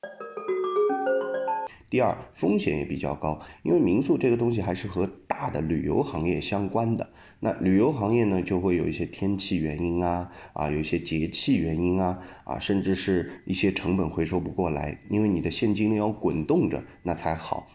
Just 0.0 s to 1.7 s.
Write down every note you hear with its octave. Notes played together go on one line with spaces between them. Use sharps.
D5
A#4
A4
F#4
D6
G#4
C#4
C5
C6
D5
A5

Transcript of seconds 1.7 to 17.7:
第二，风险也比较高，因为民宿这个东西还是和大的旅游行业相关的。那旅游行业呢，就会有一些天气原因啊，啊，有一些节气原因啊，啊，甚至是一些成本回收不过来，因为你的现金流要滚动着，那才好。